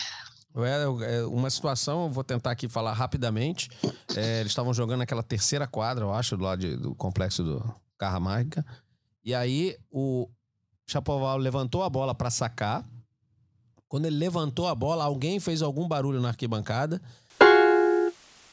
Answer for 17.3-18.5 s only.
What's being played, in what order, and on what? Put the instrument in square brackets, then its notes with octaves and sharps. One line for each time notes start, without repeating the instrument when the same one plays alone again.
[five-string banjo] F4 F#4 G#4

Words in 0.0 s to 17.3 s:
É, uma situação, eu vou tentar aqui falar rapidamente. É, eles estavam jogando naquela terceira quadra, eu acho, do lado de- do complexo do Carra Mágica. E aí o Chapoval levantou a bola para sacar. Quando ele levantou a bola, alguém fez algum barulho na arquibancada.